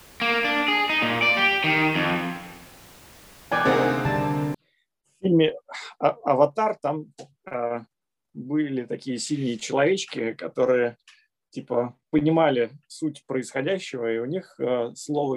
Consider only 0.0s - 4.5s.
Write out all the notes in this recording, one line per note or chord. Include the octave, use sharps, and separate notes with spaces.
A#3
D4
G#4
D#4
A#2
D5
G4
D#3
F2
B2 E3 D5 G5 G#5
D2 C3 A#3 C4 D#4 G#4 F#5
D3 G3 D4 A5